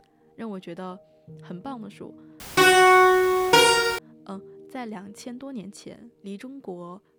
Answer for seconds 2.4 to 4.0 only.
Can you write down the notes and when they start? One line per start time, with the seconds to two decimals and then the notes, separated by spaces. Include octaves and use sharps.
2.57 F#4
3.53 A#4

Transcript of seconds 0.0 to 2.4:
让我觉得很棒的书。